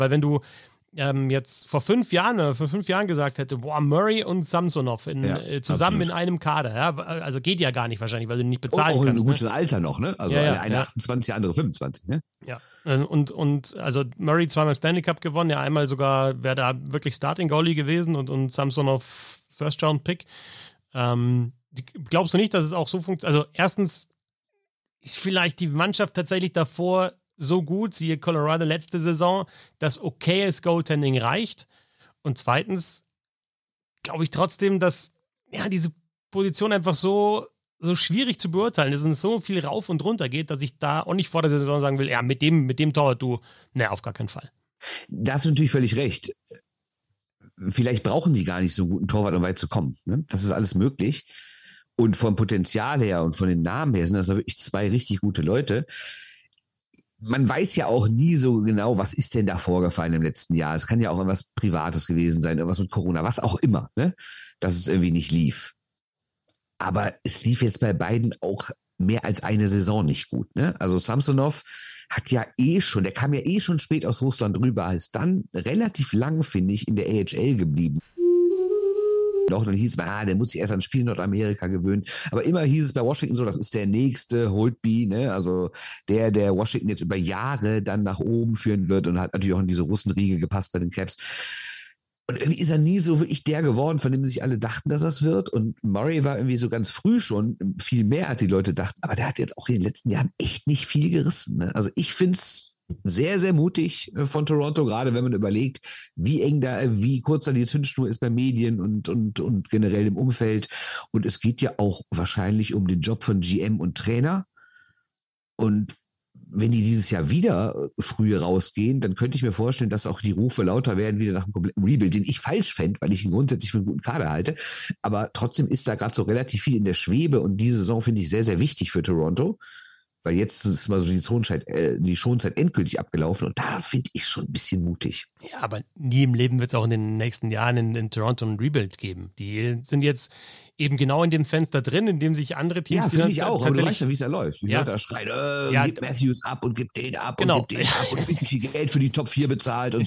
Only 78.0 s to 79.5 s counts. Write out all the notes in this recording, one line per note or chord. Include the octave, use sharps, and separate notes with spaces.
F4
G4
F#4
G#4
G4
G#4
G4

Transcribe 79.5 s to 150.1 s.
Doch, dann hieß es, ah, der muss sich erst an Spiel in Nordamerika gewöhnen. Aber immer hieß es bei Washington so, das ist der nächste Holtby, ne? Also der, der Washington jetzt über Jahre dann nach oben führen wird und hat natürlich auch in diese Russenriege gepasst bei den Caps. Und irgendwie ist er nie so wirklich der geworden, von dem sich alle dachten, dass es wird. Und Murray war irgendwie so ganz früh schon viel mehr, als die Leute dachten. Aber der hat jetzt auch in den letzten Jahren echt nicht viel gerissen. Ne? Also ich find's sehr, sehr mutig äh, von Toronto, gerade wenn man überlegt, wie eng da, wie kurz da die Zündschnur ist bei Medien und, und, und generell im Umfeld. Und es geht ja auch wahrscheinlich um den Job von GM und Trainer. Und wenn die dieses Jahr wieder früh rausgehen, dann könnte ich mir vorstellen, dass auch die Rufe lauter werden wieder nach einem kompletten Rebuild, den ich falsch fände, weil ich ihn grundsätzlich für einen guten Kader halte. Aber trotzdem ist da gerade so relativ viel in der Schwebe und diese Saison finde ich sehr, sehr wichtig für Toronto. Weil jetzt ist mal so die Schonzeit, äh, die Schonzeit endgültig abgelaufen und da finde ich schon ein bisschen mutig. Ja, aber nie im Leben wird es auch in den nächsten Jahren in, in Toronto ein Rebuild geben. Die sind jetzt eben genau in dem Fenster drin, in dem sich andere Teams. Ja, die finde ich auch, aber du weißt ja, wie es da läuft. Wie Ja. Leute da schreien, äh, Ja. gib Matthews ab und gib den ab Genau. und gib den ab und viel zu viel Geld für die Top 4 bezahlt und